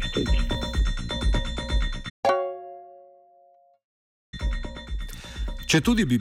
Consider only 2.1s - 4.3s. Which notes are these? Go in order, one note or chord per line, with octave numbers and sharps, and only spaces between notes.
F#4 C#5 F5 G5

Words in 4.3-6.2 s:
Če tudi bi